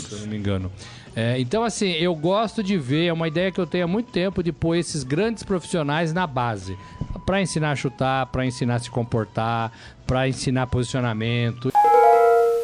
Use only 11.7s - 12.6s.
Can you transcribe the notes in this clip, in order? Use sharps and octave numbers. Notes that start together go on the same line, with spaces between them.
G#5
A#4
B4
F5
A#4